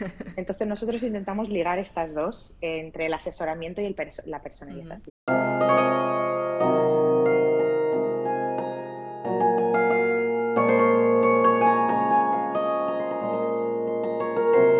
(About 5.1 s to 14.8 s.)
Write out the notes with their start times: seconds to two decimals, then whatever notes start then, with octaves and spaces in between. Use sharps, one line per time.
5.28 C3 F3 G#3 F5
5.61 D#5
5.69 C#5
5.78 D#5
6.60 C3 D#3 F#3 D#5
7.26 F5
7.60 A#5
7.92 C3 F3 G#3 A#5
8.25 G#5
8.58 A#5
9.25 A#2 F#3 A#5
9.40 G#5
9.58 G#5
9.74 F5
9.90 F5
10.56 A#2 F3 G#3 C#5
10.69 C5
10.79 C#5
11.23 C#5
11.44 C#5
11.61 G#5
11.67 A#5
11.88 C#3 G#3 A#5
12.11 G#5
12.33 F5
12.55 D#5
12.88 A#5
12.99 C6
13.11 A#5
13.21 A#2 G#3 C6
13.33 A#5
13.87 C6
14.03 A#5
14.20 C#5
14.36 A#4
14.53 C3 F#3 C5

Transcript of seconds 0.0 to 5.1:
Entonces nosotros intentamos ligar estas dos entre el asesoramiento y la personalización.